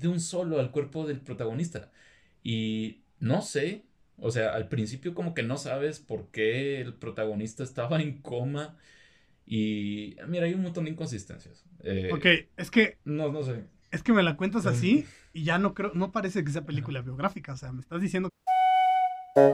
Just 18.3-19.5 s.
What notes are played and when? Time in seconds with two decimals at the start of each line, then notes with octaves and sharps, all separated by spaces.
18.47 F#5
19.36 C#3 D#5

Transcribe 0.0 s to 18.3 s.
de un solo al cuerpo del protagonista. Y no sé, o sea, al principio como que no sabes por qué el protagonista estaba en coma. Y mira, hay un montón de inconsistencias. Eh, ok, es que... No, no sé. Es que me la cuentas así y ya no creo, no parece que sea película biográfica. O sea, me estás diciendo